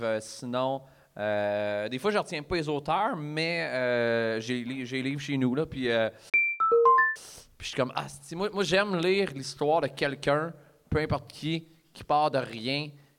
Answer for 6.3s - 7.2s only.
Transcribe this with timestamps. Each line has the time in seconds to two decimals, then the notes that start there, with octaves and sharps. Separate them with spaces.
6.34 D7
6.60 E6
6.72 A#4
6.85 C6
6.98 A6